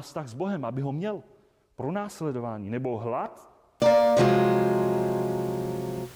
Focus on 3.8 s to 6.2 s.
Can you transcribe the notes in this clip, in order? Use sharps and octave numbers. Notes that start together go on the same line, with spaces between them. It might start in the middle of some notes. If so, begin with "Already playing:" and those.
A#3 D5
C3 F3 F#3 G#3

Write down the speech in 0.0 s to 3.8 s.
vztah s Bohem, aby ho měl. Pronásledování. Nebo hlad,